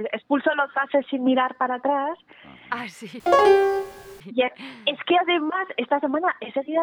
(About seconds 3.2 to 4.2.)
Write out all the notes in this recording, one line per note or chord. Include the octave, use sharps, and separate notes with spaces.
F4
C#5
G#4
G4